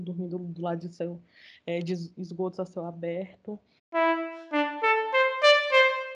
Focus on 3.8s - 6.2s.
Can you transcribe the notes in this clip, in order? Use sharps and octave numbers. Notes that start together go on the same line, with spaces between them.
E4
D4
A4
C5
D5
C5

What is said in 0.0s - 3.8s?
dormindo do lado de, é, de esgotos a céu aberto,